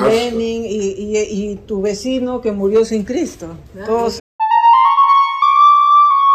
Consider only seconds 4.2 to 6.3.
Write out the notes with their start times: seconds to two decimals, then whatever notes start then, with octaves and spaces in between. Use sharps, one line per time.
4.40 A5
4.51 A#5
4.62 A#5
4.73 C6
4.85 C#6
4.97 C#6
5.08 C#6
5.42 D6
6.10 C#6